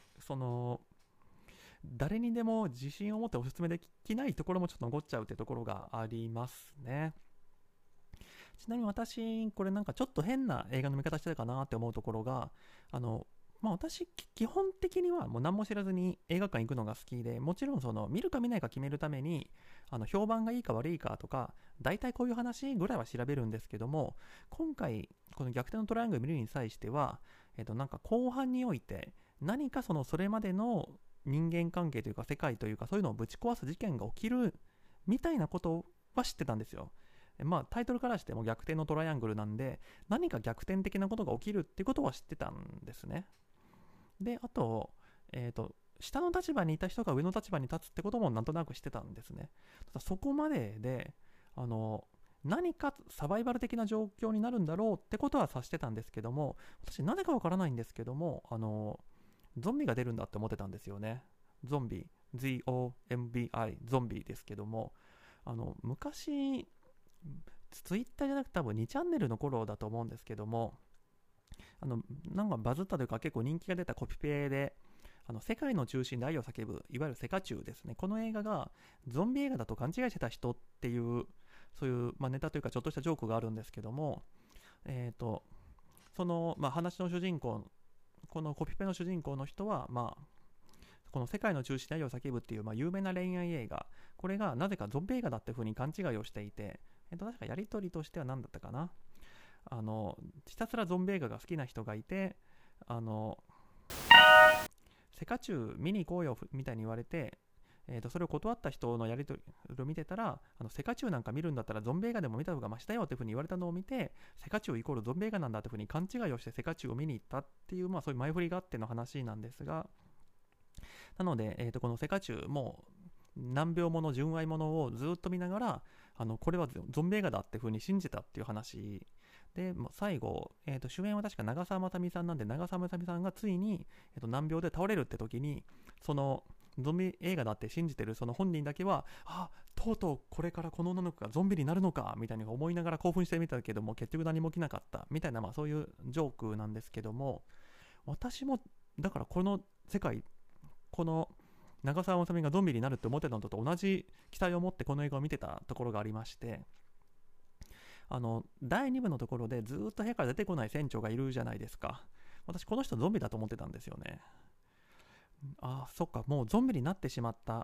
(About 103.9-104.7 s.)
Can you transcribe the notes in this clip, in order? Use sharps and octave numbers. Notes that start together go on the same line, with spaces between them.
D#5 F#5 A#5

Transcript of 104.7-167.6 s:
セカチュウ見に行こうよみたいに言われて、えー、とそれを断った人のやり取りを見てたらあのセカチュウなんか見るんだったらゾンビ映画でも見た方がマシだよっていうふうに言われたのを見てセカチュウイコールゾンビ映画なんだっていうふうに勘違いをしてセカチュウを見に行ったっていう、まあ、そういう前振りがあっての話なんですがなので、えー、とこのセカチュウも難病もの純愛ものをずっと見ながらあのこれはゾンビ映画だっていうふうに信じたっていう話で、最後、えー、と主演は確か長澤まさみさんなんで、長澤まさみさんがついに、えー、と難病で倒れるって時に、そのゾンビ映画だって信じてるその本人だけは、あとうとうこれからこの女の子がゾンビになるのかみたいに思いながら興奮してみたけども、結局何も起きなかったみたいな、まあ、そういうジョークなんですけども、私も、だからこの世界、この長澤まさみがゾンビになるって思ってたのと同じ期待を持ってこの映画を見てたところがありまして、あの、第2部のところでずっと部屋から出てこない船長がいるじゃないですか。私、この人ゾンビだと思ってたんですよね。あ、そっか、もうゾンビになってしまった。